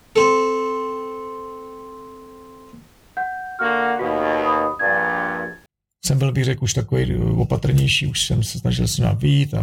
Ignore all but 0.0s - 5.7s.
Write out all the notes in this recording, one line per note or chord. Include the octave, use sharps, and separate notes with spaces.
C4 A4
F#5 G6
D3 A#3 F#4 F6
D#2 B2 F#4 F#5
B5 D#6
A#1 G2 G#6 A6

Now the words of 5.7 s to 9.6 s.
jsem byl, bych řekl, už takový opatrnější, už jsem se snažil s ním vyjít a